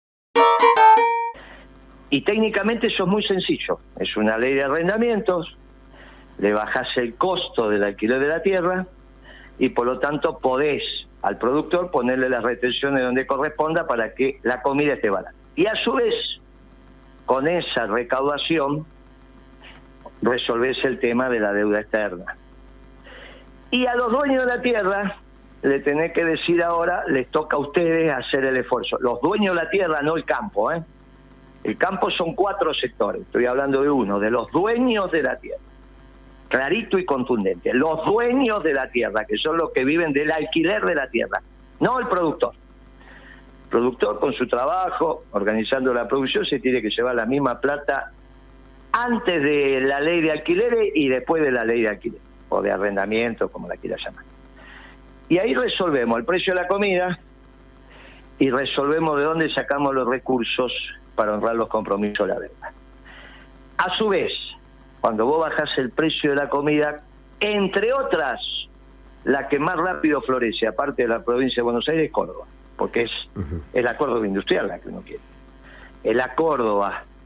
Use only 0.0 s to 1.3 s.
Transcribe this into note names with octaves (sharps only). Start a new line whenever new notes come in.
A#4 C#5 D5 E5
A#4 C#5 B5 C6
A4 D#5 G5 A5
A#4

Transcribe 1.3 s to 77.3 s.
Y técnicamente eso es muy sencillo, es una ley de arrendamientos, le bajás el costo del alquiler de la tierra y por lo tanto podés al productor ponerle las retenciones donde corresponda para que la comida esté barata. Y a su vez, con esa recaudación, resolvés el tema de la deuda externa. Y a los dueños de la tierra le tenés que decir ahora, les toca a ustedes hacer el esfuerzo. Los dueños de la tierra, no el campo, ¿eh? El campo son cuatro sectores, estoy hablando de uno, de los dueños de la tierra. Clarito y contundente. Los dueños de la tierra, que son los que viven del alquiler de la tierra, no el productor. El productor con su trabajo, organizando la producción, se tiene que llevar la misma plata antes de la ley de alquileres y después de la ley de alquiler, o de arrendamiento, como la quiera llamar. Y ahí resolvemos el precio de la comida y resolvemos de dónde sacamos los recursos para honrar los compromisos de la deuda. A su vez, cuando vos bajás el precio de la comida, entre otras, la que más rápido florece, aparte de la provincia de Buenos Aires, es Córdoba, porque es, la Córdoba industrial la que uno quiere. Es la Córdoba